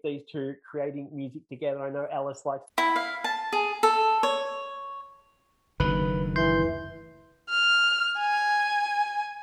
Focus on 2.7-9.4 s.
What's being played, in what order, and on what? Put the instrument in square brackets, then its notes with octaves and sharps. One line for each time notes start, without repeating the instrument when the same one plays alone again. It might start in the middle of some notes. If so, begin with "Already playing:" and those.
[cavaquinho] E4
F5
A5
G#4
A4
C#5
[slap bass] F#1 D2 D#3 [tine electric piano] B4
[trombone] E3 [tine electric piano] C6 G6
[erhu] F6
G#5